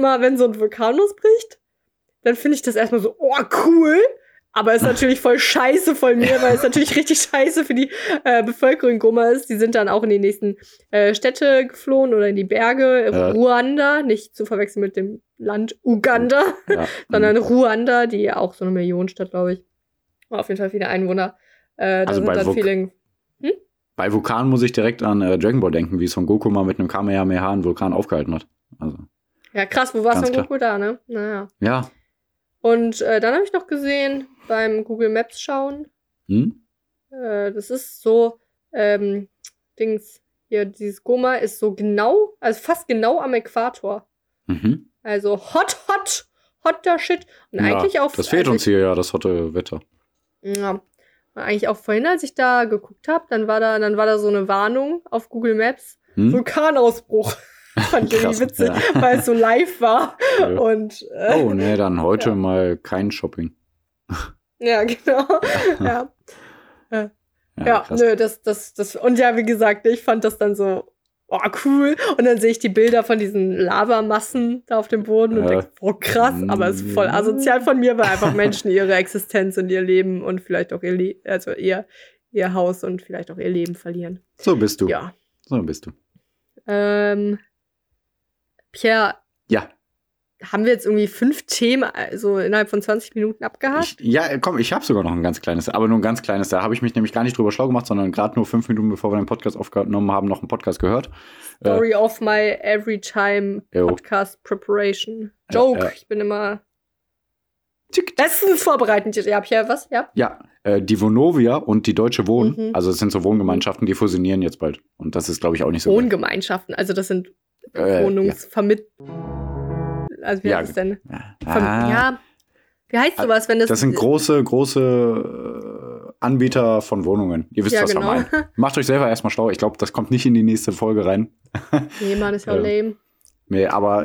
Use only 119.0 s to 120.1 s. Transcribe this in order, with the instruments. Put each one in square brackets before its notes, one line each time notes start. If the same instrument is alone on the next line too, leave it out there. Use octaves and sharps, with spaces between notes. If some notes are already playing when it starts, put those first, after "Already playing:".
Already playing: [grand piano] C#3
E3
C#2
C#2
C#3
E3